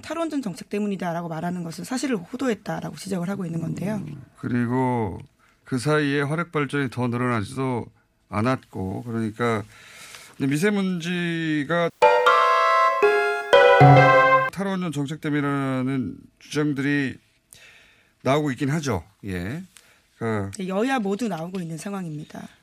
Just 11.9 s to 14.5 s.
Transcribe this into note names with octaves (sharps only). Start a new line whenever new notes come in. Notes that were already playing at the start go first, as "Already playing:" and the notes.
B4 D5 F5 A5 A#5
C5 C#5 E5 D6 F6
G#4 F5 G#5
G4 B4 C#5 E5
C#3 F#5
C5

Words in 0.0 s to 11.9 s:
탈원전 정책 때문이다라고 말하는 것은 사실을 호도했다라고 지적을 하고 있는 건데요. 그리고 그 사이에 화력 발전이 더 늘어나지도 않았고 그러니까 미세먼지가